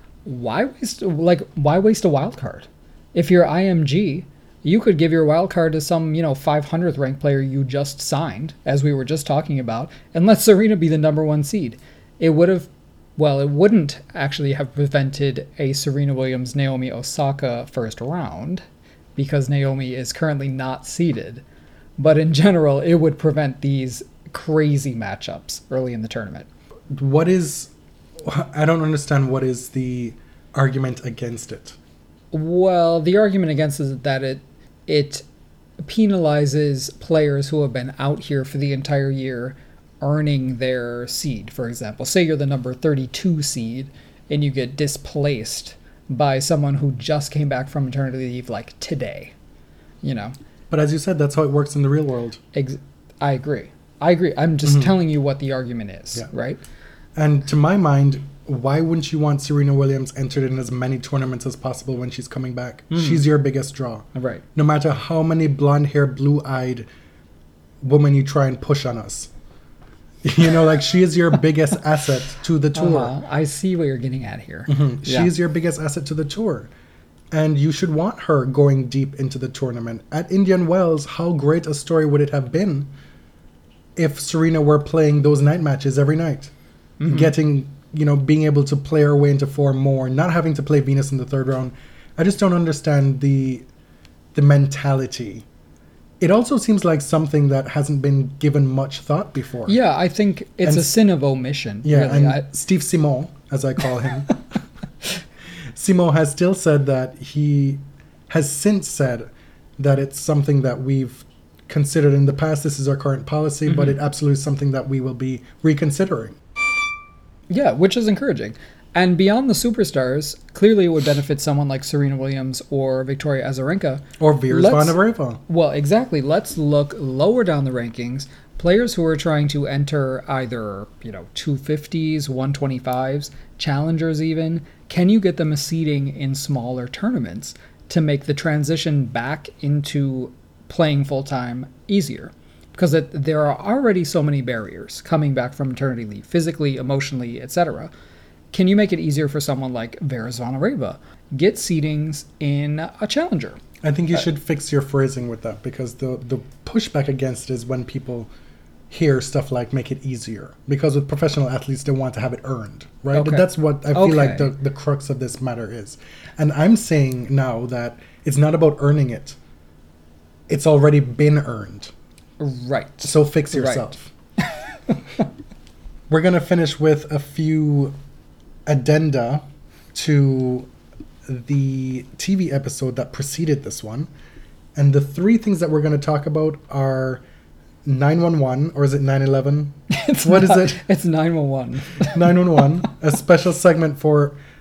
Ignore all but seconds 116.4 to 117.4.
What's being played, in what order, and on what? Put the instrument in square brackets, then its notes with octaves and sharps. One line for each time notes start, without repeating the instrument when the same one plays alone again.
[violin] D6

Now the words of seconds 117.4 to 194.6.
Yeah, which is encouraging. And beyond the superstars, clearly it would benefit someone like Serena Williams or Victoria Azarenka. Or Veers Let's- Well, exactly. Let's look lower down the rankings. Players who are trying to enter either, you know, 250s, 125s, challengers even, can you get them a seeding in smaller tournaments to make the transition back into playing full time easier? Because it, there are already so many barriers coming back from maternity leave, physically, emotionally, etc. Can you make it easier for someone like Vera Zvonareva? Get seedings in a challenger. I think you uh, should fix your phrasing with that because the, the pushback against it is when people hear stuff like make it easier. Because with professional athletes, they want to have it earned, right? Okay. That's what I feel like the, the crux of this matter is. And I'm saying now that it's not about earning it, it's already been earned. Right. So fix Right. yourself. We're going to finish with a few addenda to the TV episode that preceded this one. And the three things that we're going to talk about are 911, or is it 911? It's What is not- it? It's 911. 911, a special segment for